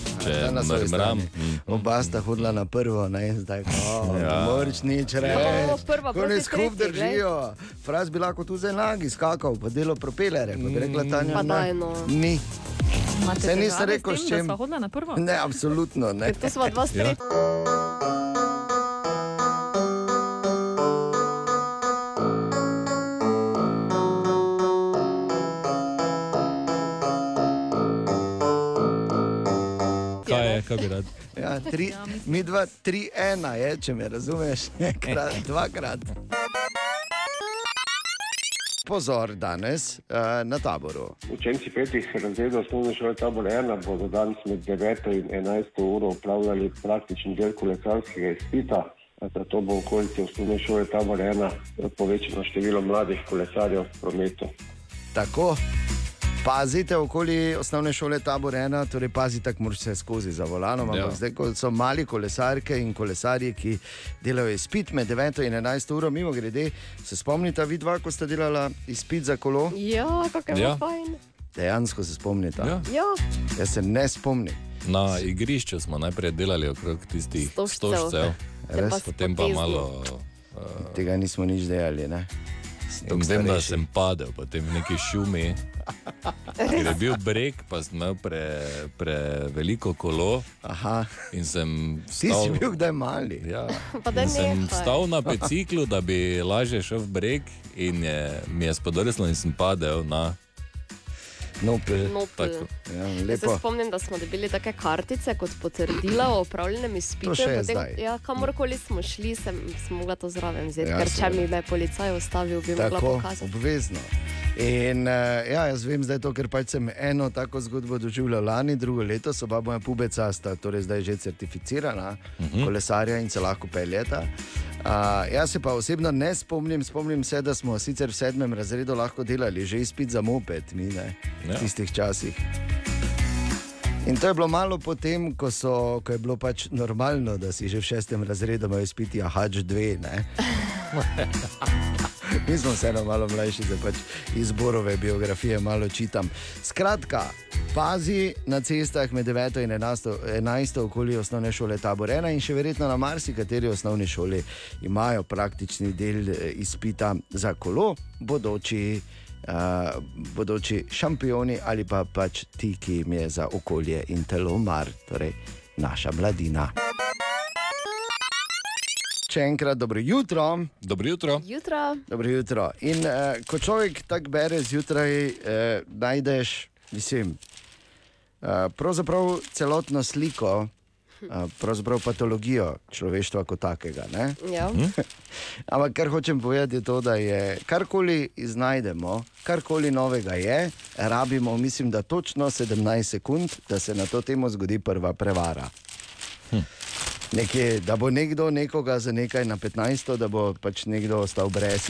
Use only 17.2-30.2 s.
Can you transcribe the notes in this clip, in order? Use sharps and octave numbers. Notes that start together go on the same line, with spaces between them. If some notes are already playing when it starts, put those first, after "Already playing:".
Already playing: B3
E2
B3
C#3
B3
B3
E3
B3
G3
B3
G3
D3
B3
B3
B3
A1
C#4
C#4
A2
A1
F#3
F#3
F#3
C#2
E3
C#3
E3
C#2
E3
C#3
C#2
A1
G2
D3
A1
A1
G2
G2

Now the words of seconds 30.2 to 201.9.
kaj je, kaj bi rad? Ja, tri, mi dva, tri, ena je, če me razumeš, enkrat, dvakrat. Pozor danes uh, na taboru. Učenci petih razredov osnovne šole Tabor 1 bodo danes med 9 in 11 uro upravljali praktični del kolesarskega izpita. Zato bo v okolici osnovne šole Tabor 1 povečano število mladih kolesarjev v prometu. Tako, pazite okoli osnovne šole Tabor 1, torej pazite, kako moraš se skozi za volanom. Ja. zdaj, ko so mali kolesarke in kolesarji, ki delajo izpit med 9 in 11 uro, mimo grede, se spomnite, vidva, ko ste delala izpit za kolo? Ja, kako je Ja. ja. fajn. Dejansko se spomnite. Ja. Ja, Jaz se ne spomnim. Na igrišču smo najprej delali okrog tistih Stožcev. pa potem pa potezno. malo. Tega nismo nič delali. Ne? Vem, da sem padel, potem v neki šumi. Ker je bil breg, pa sem imel pre, preveliko kolo Aha, in sem ti vstal. si bil kdaj mali. Ja. pa da In sem stal na biciklu, da bi lažje šel v breg, in je, mi je spodrslo in sem padel na Nopel. tako. Ja, Jaz se spomnim, da smo dobili take kartice kot potrdila o opravljenem izpitu. Potem, ja, kamorkoli smo šli, sem, sem mogla to zraven vzeti, Ja, ker če mi me policaj ustavil, bi mogla Tako, pokazati. obvezno. In uh, ja, jaz vem zdaj to, ker pač sem eno tako zgodbo doživljal lani, drugo leto, so oba moja pubeca, sta torej zdaj že certificirana, uh -huh. kolesarja in se lahko peljeta. Uh, jaz se pa osebno ne spomnim, spomnim se, da smo sicer v sedmem razredu lahko delali že izpit za moped, mi ne, Ja. v tistih časih. In to je bilo malo potem, ko, so, ko je bilo pač normalno, da si že v šestem razredu imel izpiti AH2. ne. Mi smo vseeno malo mlajši, da pač izborove biografije malo čitam. Skratka, pazi na cestah med 9 in 11, 11 okoli osnovne šole Tabor 1 in še verjetno na marsikateri osnovni šoli imajo praktični del eh, izpita za kolo, bodoči. Uh, bodoči šampioni ali pa pač ti, ki jim je za okolje in telo mar, torej naša mladina. Še enkrat dobro jutro. Dobro jutro. Jutra, Dobro jutro. In uh, ko človek tako bere zjutraj, uh, najdeš, mislim, uh, pravzaprav celotno sliko, pravzaprav patologijo človeštva kot takega. Ne? ja. Ampak kar hočem povedati, je to, da je karkoli iznajdemo, karkoli novega je, rabimo, mislim, da točno 17 sekund, da se na to temo zgodi prva prevara. Nekje, da bo nekdo nekoga za nekaj na 15, da bo pač nekdo ostal brez.